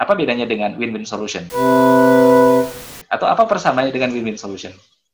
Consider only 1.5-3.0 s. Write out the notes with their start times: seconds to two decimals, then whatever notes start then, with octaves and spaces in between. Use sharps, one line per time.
1.51 C3 B4